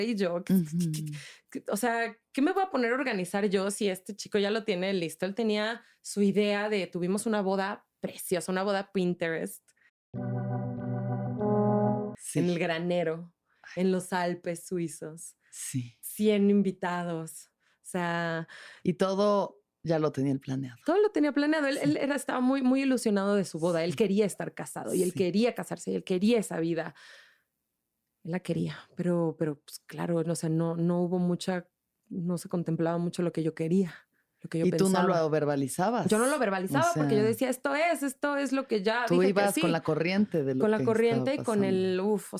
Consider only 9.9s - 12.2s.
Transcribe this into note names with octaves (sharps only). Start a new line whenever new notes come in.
B2 G3 B3
B2 G3 B3
B2 G3 G#3 B3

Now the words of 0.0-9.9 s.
y yo. o sea, ¿qué me voy a poner a organizar yo si este chico ya lo tiene listo? Él tenía su idea de, tuvimos una boda preciosa, una boda Pinterest